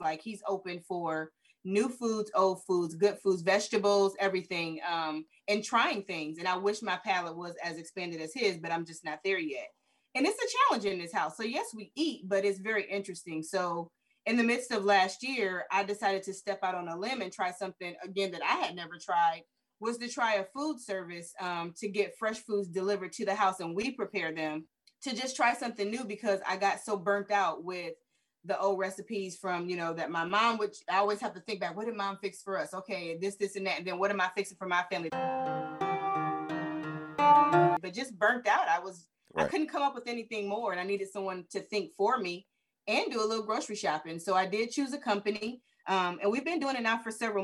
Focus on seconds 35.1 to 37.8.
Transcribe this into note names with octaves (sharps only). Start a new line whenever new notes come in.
F2 C4
D#3
F2 G4
D#3
F2 D#4
D#3
F2 D4
D#4
D#3 F4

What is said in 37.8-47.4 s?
But just burnt out I was right. I couldn't come up with anything more and I needed someone to think for me and do a little grocery shopping. So I did choose a company um, and we've been doing it now for several